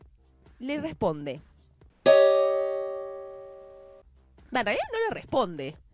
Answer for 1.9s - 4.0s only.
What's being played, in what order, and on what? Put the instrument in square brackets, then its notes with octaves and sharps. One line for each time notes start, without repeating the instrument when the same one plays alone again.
[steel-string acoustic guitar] G4 C#5 D#5